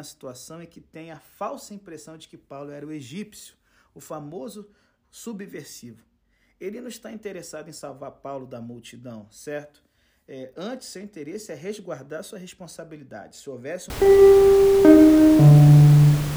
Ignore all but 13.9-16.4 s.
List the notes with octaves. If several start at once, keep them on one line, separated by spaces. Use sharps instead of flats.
G4
D#4
D3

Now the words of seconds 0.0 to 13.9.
situação e que tem a falsa impressão de que Paulo era o egípcio, o famoso subversivo. Ele não está interessado em salvar Paulo da multidão, certo? É, antes, seu interesse é resguardar sua responsabilidade. Se houvesse